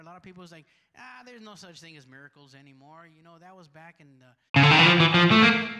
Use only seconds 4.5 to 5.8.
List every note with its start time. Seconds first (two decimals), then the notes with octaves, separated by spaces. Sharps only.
4.56 C#3
4.63 D3
4.71 D#3
4.79 E3
4.86 F3
5.00 E3
5.14 F3
5.31 A3
5.42 A#3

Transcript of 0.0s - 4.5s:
A lot of people is like, ah, there's no such thing as miracles anymore. You know, that was back in the,